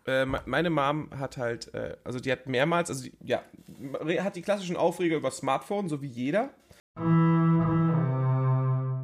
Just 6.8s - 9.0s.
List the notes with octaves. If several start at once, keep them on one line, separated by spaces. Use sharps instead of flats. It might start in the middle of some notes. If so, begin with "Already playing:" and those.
E3
E3
C3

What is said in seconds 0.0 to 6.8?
Äh, me- meine Mom hat halt, äh, also die hat mehrmals, also die, ja, hat die klassischen Aufreger über Smartphone, so wie jeder.